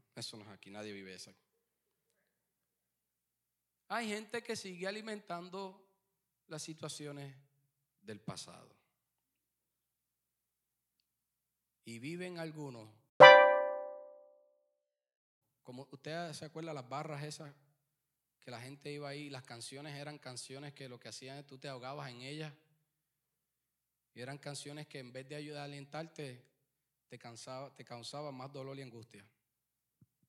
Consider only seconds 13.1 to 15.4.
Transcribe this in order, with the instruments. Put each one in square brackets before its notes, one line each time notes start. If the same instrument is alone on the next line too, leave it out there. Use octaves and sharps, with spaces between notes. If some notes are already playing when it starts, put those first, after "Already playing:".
[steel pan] C5 D5 G5 B5 D6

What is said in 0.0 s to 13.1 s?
Eso no es aquí, nadie vive eso. Hay gente que sigue alimentando las situaciones del pasado. Y viven algunos,